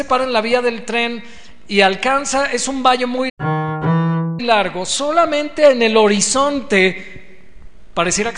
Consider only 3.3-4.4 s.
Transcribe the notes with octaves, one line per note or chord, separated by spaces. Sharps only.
D#3
E3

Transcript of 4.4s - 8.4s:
largo, solamente en el horizonte pareciera que